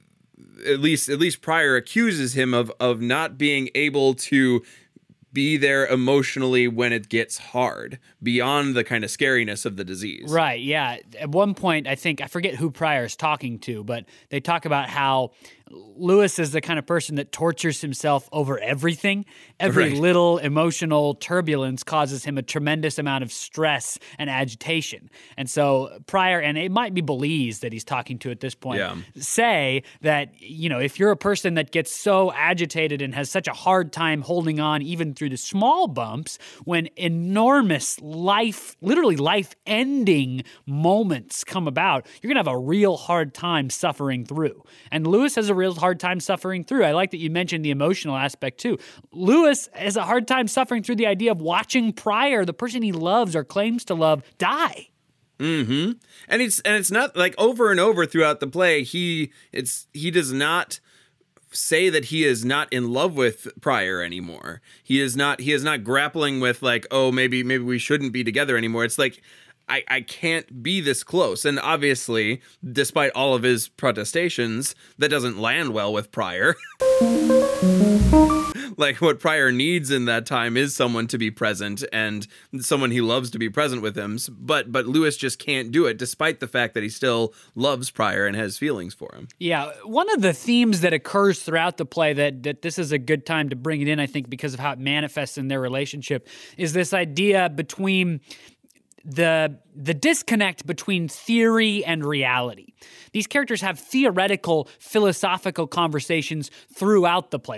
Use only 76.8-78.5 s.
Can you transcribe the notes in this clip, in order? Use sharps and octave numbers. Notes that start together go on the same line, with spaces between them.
C5
A#3
D#4
C5
C#5
F#3
G#3
B1
D#4
D6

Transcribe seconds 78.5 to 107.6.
like what Prior needs in that time is someone to be present and someone he loves to be present with him. But but Lewis just can't do it, despite the fact that he still loves Prior and has feelings for him. Yeah, one of the themes that occurs throughout the play that that this is a good time to bring it in, I think, because of how it manifests in their relationship, is this idea between the the disconnect between theory and reality. These characters have theoretical philosophical conversations throughout the play.